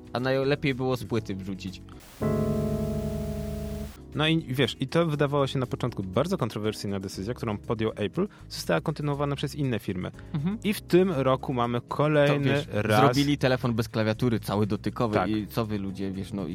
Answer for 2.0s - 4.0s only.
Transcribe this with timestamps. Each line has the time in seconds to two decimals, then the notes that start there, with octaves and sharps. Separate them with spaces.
2.20 G#1 D2 G#3 A3 E5